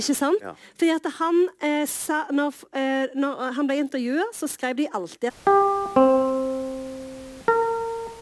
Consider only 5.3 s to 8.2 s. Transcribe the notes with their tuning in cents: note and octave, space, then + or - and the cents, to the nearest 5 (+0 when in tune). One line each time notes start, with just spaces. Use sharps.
G4 +20
C4 +10
A#4 -30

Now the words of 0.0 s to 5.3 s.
Ikke sant? Ja. Fordi at han eh, sa, når, eh, når han ble intervjua, så skrev de alltid